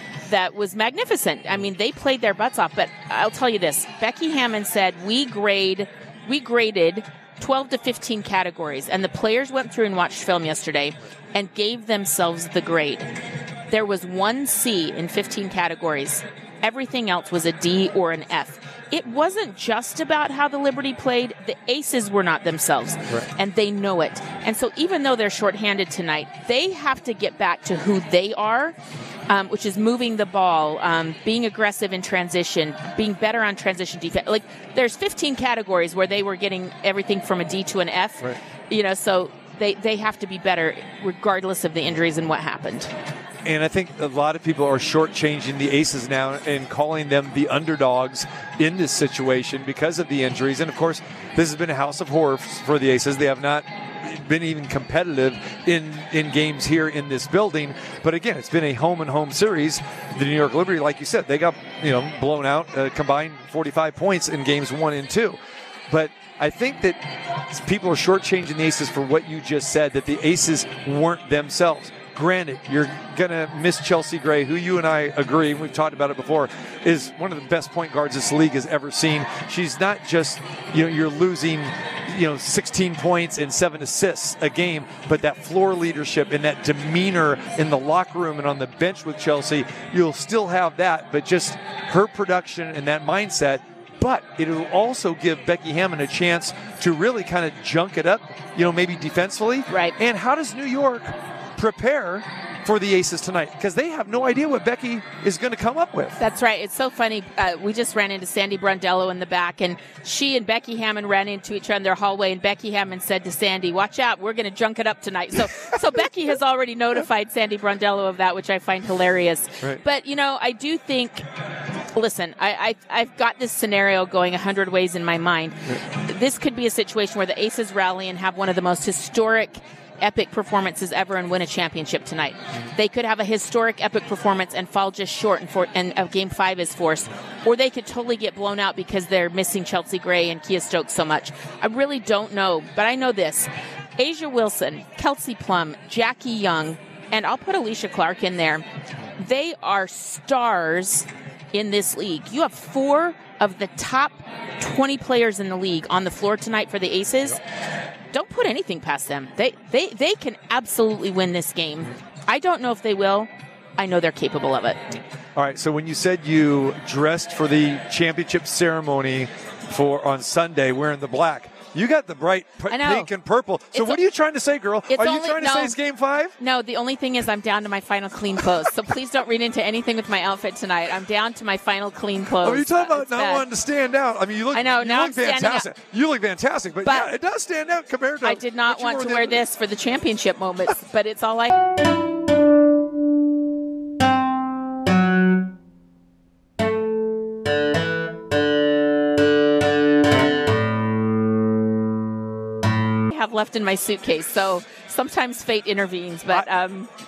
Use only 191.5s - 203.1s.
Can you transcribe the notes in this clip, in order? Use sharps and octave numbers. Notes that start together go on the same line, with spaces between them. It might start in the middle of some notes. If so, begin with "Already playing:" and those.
Already playing: F#4
D4
E4
D4
C4
F#3
A3
D3
E3
D3
D3
D3
D3
C3
D3
A2
A2